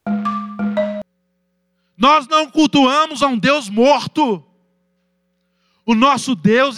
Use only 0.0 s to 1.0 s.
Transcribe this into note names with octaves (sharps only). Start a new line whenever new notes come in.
G#3
D6
G#3
D#5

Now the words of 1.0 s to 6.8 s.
Nós não cultuamos a um Deus morto. O nosso Deus